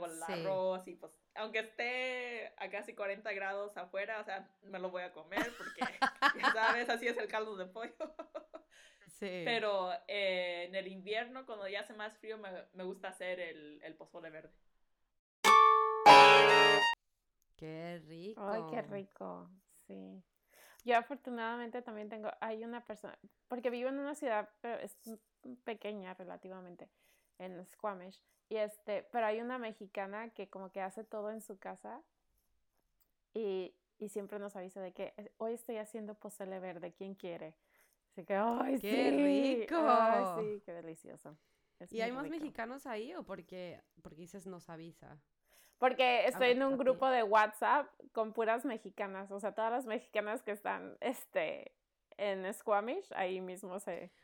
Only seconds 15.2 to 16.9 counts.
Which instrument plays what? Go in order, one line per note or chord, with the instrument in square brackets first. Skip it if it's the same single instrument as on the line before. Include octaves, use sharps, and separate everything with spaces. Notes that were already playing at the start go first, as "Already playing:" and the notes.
[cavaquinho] A4 C#6 D6
[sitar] D3 G#3 A#3 [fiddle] C#5 G5 [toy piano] G#5 B5
[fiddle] A#5